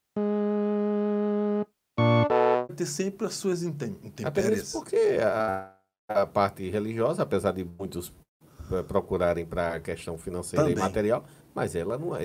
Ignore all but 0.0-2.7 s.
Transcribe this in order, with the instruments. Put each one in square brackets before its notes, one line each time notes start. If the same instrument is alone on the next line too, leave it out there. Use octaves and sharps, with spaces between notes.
[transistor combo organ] G#3
[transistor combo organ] A#2 C#6 [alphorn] D4
[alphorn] B2 [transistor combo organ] A4